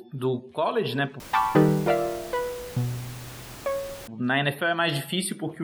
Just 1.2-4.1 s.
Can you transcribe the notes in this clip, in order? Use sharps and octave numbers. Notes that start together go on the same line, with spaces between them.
G5 A5 B5 C#6 D6 F6
D#3 G3 D#4 G4 A4 B4
F4 A#4 D5 E5 F5
B4
B2
C#5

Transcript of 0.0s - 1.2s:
do college, né?